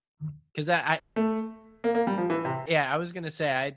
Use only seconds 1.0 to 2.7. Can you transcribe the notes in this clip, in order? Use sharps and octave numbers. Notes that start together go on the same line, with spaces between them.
A3
A#3
A#3
G3
F3
E3
C3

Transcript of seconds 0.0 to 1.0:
Because I, I,